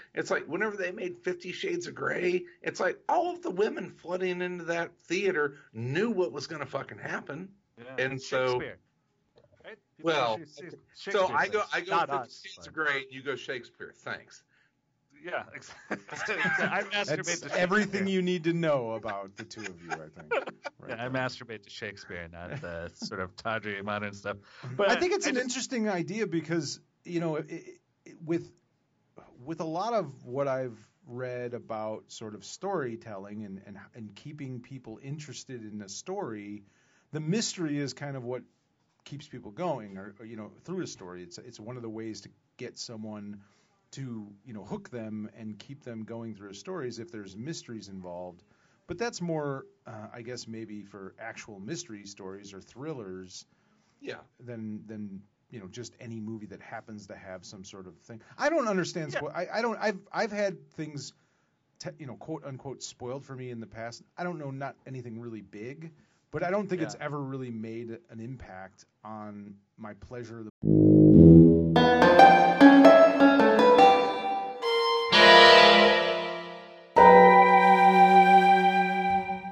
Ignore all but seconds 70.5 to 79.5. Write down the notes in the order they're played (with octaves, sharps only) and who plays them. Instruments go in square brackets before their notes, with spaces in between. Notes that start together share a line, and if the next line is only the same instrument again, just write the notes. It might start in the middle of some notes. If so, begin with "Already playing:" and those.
[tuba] G#1
E2
[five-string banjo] B3
F3
G5
C#4
E5
C#4
A3
B4
G4
[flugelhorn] A#4 [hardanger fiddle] C6
[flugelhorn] F3 [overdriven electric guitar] G#3 [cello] A#4 E5 [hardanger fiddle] B4 D5
[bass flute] F#3 [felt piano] B4 A#5 [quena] G5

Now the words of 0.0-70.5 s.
It's like whenever they made Fifty Shades of Grey, it's like all of the women flooding into that theater knew what was going to fucking happen. Yeah, And so- Shakespeare, right? People Well, go see- see So I go. I go Not Fifty us, Shades but- of Grey, you go Shakespeare. Thanks. Yeah, exactly. I masturbate That's to everything you need to know about the two of you, I think. Right Yeah, I masturbate to Shakespeare, not the sort of tawdry modern stuff. But I think it's an just- interesting idea because you know, it, it, with with a lot of what I've read about sort of storytelling and, and and keeping people interested in a story, the mystery is kind of what keeps people going, or, or you know, through a story. It's it's one of the ways to get someone to you know hook them and keep them going through a story is if there's mysteries involved. But that's more, uh, I guess, maybe for actual mystery stories or thrillers Yeah. than than you know just any movie that happens to have some sort of thing. I don't understand. Spo- I, I don't. I've I've had things, te- you know, quote unquote, spoiled for me in the past. I don't know, not anything really big, but I don't think it's ever really made an impact on my pleasure of the